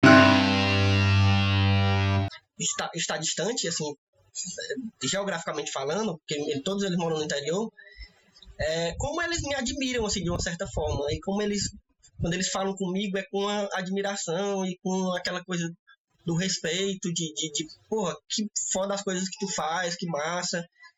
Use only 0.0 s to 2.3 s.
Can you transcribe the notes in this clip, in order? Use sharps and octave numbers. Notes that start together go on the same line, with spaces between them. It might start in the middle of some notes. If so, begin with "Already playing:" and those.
G2 C3 F#6